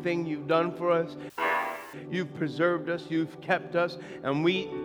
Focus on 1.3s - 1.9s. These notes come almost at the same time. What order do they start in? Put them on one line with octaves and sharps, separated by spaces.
E2 E3 G2 A#2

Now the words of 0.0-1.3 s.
thing you've done for us.